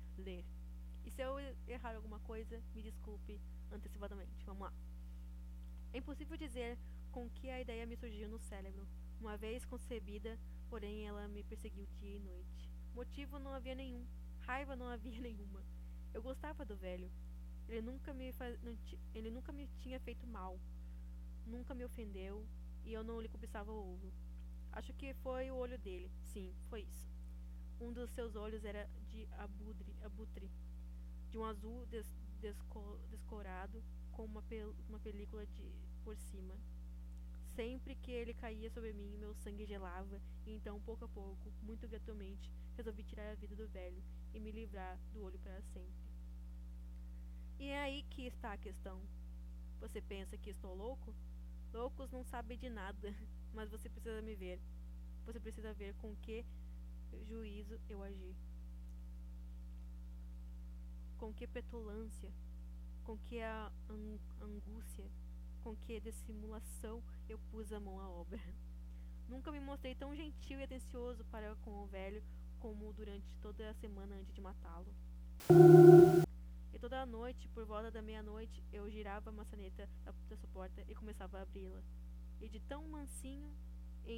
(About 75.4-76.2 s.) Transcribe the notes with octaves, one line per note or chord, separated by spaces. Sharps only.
D#3 F4 F#4